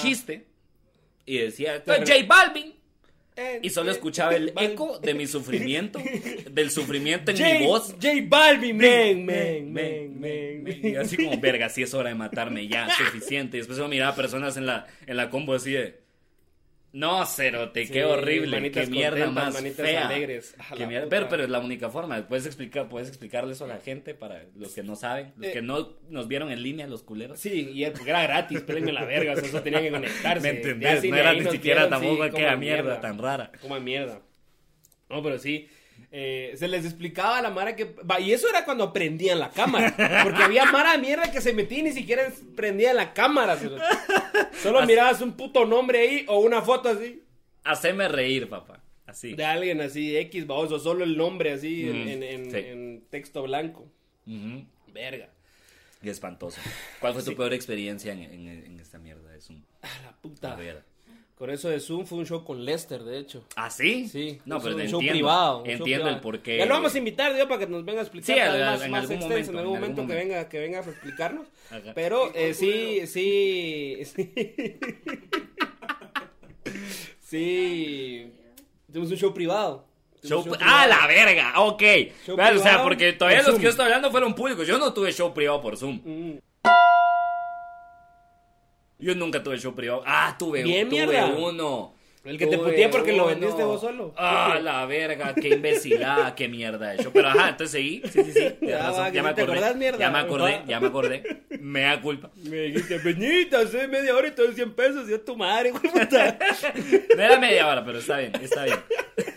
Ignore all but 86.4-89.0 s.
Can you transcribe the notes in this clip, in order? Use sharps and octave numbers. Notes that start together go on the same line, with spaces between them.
F5 B5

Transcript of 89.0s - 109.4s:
Yo nunca tuve show privado. Ah, tuve, Bien, tuve mierda. uno. El que te puteé porque lo vendiste vos solo. Ah, la verga, qué imbecilada, qué mierda de show. Pero ajá, entonces seguí. Sí, sí, sí. tienes Ya razón, va, ya me sí te acordé. acordás, mierda. Ya me acordé, Va. ya me acordé. Me da culpa. Me dijiste, Peñita, hace media hora y todo 100 pesos. Y yo, tu madre, güey, puta. No era media hora, pero está bien, está bien.